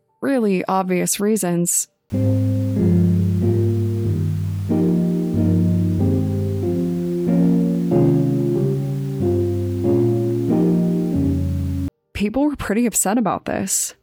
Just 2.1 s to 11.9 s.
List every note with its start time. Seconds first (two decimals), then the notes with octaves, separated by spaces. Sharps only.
2.12 G#2 G3 C4
2.76 G2 F3 G#3
3.41 G#2 G3 A#3 F4
4.05 G2 D#3 G3
4.69 F3 A#3 D#4 G4
5.33 G2 F3 A#3 D#4
5.98 G2 D#3 G#3 C4 G4
6.63 F3 C4 F4
7.27 F3 A#3 C#4
7.91 C3 D#3 G#3 C#4 F4
8.55 C#3 G3 C#4 G4
9.20 G2 G3 C4 F4
9.84 A#2 G#3 C#4 F4
10.48 F3 A#3 D#4 G4
11.13 F2 C#3 G3 C#4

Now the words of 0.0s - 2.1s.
really obvious reasons,